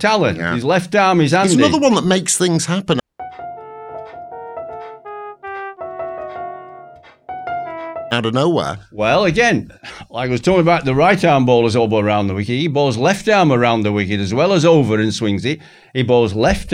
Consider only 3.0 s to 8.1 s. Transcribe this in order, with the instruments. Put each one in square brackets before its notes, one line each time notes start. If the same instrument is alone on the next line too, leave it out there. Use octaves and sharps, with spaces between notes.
[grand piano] F#5
F5
[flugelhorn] A4
[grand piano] F5
E5
F5
[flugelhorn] A#4 [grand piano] F#5
[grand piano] E5
[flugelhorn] A4 [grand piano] F5
[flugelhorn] G#4
G4
[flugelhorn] F#4 [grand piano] E5
[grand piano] E5
D#5
F5
F#5
F5
[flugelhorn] E4
[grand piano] E5